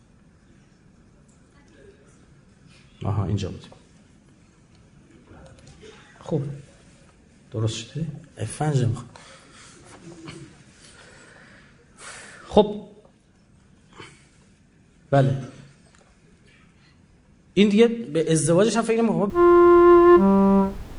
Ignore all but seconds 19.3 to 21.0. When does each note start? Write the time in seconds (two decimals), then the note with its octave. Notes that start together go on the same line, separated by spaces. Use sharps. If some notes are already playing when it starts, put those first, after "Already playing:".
19.33 F4
20.18 G3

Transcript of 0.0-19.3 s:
آها اینجا بود. خب درست شده؟ افنجه می‌خوام. خب. بله. این دیگه به ازدواجش هم فکر نمی‌کنم.